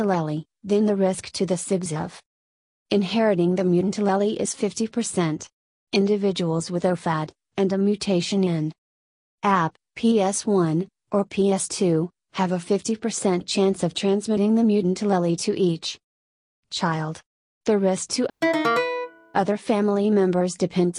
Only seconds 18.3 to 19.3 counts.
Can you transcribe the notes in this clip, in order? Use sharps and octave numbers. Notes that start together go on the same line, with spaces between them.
E4
D#4
A#3
B4